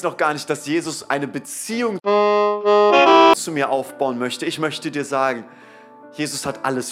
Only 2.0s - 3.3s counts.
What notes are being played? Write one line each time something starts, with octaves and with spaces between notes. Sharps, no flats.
G#3
G#3
C#4 F4
E4 G4